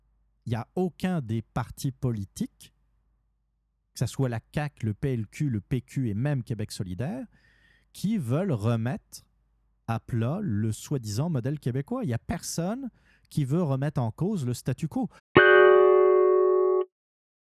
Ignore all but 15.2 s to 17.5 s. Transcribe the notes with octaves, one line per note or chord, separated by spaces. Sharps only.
F#4 G#4 D5 F#6 G6